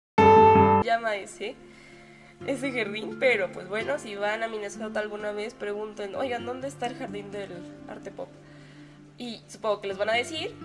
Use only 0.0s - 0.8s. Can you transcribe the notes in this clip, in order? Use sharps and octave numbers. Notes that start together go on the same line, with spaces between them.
G2 A4
G2
G2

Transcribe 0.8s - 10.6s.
llama ese, ese jardín, pero pues bueno, si van a Minnesota alguna vez, pregunten, oigan, ¿dónde está el jardín del arte pop? Y supongo que les van a decir,